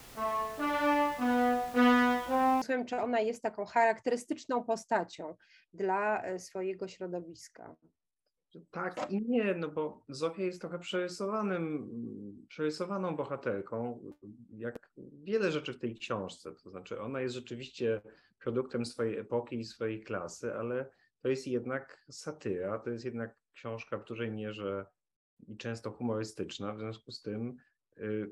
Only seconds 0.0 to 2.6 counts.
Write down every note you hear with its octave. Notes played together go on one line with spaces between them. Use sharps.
A3
D4
B3
B3
C4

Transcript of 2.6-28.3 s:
słowem, czy ona jest taką charakterystyczną postacią dla swojego środowiska? Tak i nie, no bo Zofia jest trochę przerysowanym, przerysowaną bohaterką, jak wiele rzeczy w tej książce. To znaczy, ona jest rzeczywiście produktem swojej epoki i swojej klasy, ale to jest jednak satyra, to jest jednak książka w dużej mierze i często humorystyczna. W związku z tym y,